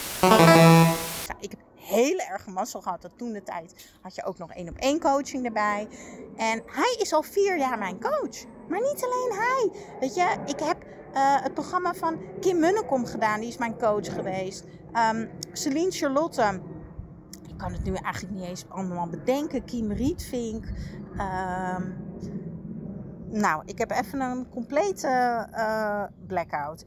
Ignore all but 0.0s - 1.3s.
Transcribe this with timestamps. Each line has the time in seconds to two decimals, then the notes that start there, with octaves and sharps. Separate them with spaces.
0.23 F#3
0.31 A3
0.39 E3
0.47 E4
0.55 E3